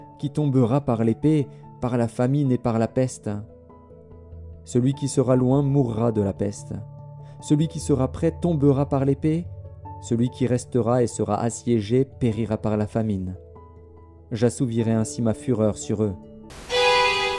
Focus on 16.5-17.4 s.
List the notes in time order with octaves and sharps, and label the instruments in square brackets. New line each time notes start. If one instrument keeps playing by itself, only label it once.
[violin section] G4 G#4 B4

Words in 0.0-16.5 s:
qui tombera par l'épée, par la famine et par la peste. Celui qui sera loin mourra de la peste. Celui qui sera près tombera par l'épée. Celui qui restera et sera assiégé périra par la famine. J'assouvirai ainsi ma fureur sur eux,